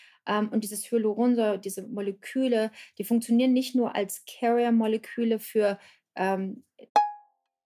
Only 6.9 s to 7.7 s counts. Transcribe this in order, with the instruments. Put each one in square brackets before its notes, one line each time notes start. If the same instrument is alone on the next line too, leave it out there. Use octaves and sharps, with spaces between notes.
[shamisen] G#5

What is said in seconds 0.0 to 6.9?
Um, ähm, und dieses Hyaluronsäure, diese Moleküle, die funktionieren nicht nur als Carrier-Moleküle für ähm,